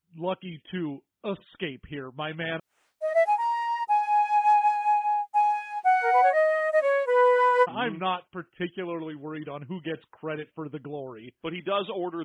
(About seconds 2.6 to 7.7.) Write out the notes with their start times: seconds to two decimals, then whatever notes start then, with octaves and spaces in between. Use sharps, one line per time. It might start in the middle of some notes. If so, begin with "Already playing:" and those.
3.00 D#5
3.14 E5
3.25 G#5
3.38 A#5
3.88 G#5
5.34 G#5
5.84 F#5
6.01 A#4
6.12 B4
6.23 C#5
6.33 D#5
6.72 D#5
6.82 C#5
7.07 B4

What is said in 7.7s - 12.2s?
Mm-hmm. I'm not particularly worried on who gets credit for the glory." but he does order